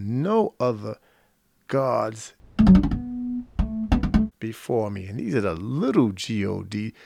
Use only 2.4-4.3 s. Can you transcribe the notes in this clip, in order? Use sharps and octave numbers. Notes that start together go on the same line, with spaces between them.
A3
F#3
D4
C#4
B3
A3
B3
B3
A3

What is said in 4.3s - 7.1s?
before me. And these are the little God